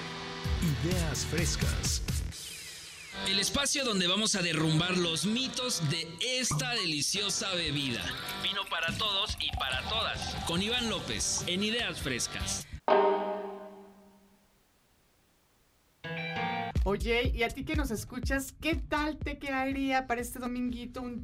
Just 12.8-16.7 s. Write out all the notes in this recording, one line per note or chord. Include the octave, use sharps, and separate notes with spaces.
G3 G#3 D#4
E3
G5
A2 F3 A#3